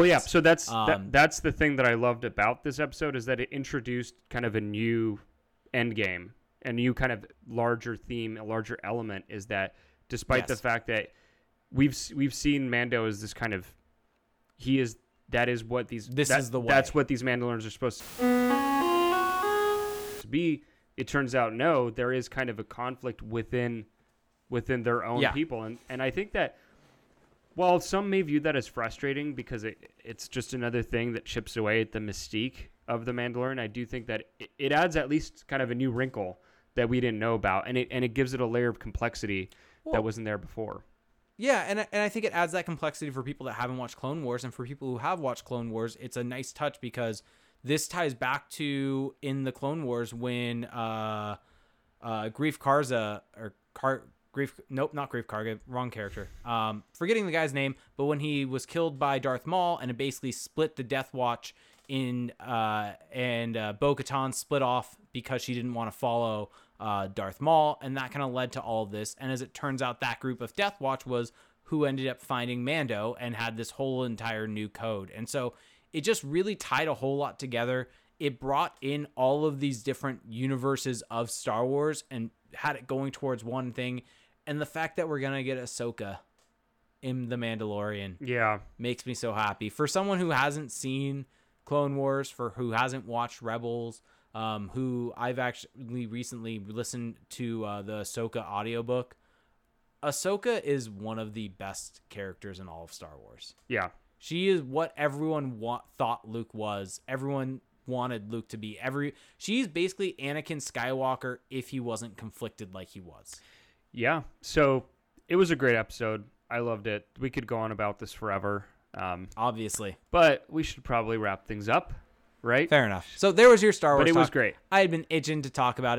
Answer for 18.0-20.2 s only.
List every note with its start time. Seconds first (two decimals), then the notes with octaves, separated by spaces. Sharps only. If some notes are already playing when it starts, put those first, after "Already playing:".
18.19 B3
18.50 C#4
18.81 F4
19.12 F#4
19.42 G#4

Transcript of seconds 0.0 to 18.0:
Well, yeah. So that's Um, that, that's the thing that I loved about this episode is that it introduced kind of a new end game, a new kind of larger theme, a larger element. Is that despite the fact that we've we've seen Mando as this kind of he is that is what these This that- is the way. that's what these Mandalorians are supposed